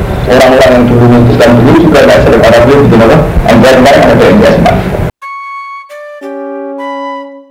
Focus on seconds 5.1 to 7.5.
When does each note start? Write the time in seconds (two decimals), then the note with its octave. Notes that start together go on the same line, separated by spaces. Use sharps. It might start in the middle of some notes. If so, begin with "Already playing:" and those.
5.22 C#6
5.90 D5
6.22 C#4 G4
6.78 B5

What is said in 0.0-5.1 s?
Orang-orang yang dulu memutuskan dulu juga tidak sering pada beliau gitu apa? Anda kemarin ada yang jasman.